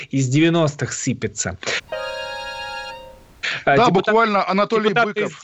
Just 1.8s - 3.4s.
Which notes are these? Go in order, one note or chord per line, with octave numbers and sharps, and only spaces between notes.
C5 C#5 D#5 G#5 A#5 F6